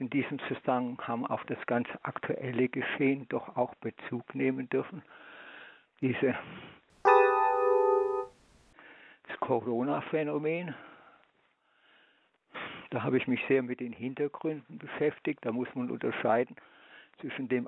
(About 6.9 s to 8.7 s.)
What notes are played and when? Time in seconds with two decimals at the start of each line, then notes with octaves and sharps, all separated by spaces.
7.05 G4 G#4 B4 A5 D#6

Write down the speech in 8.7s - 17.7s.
das Corona-Phänomen, da habe ich mich sehr mit den Hintergründen beschäftigt. Da muss man unterscheiden zwischen dem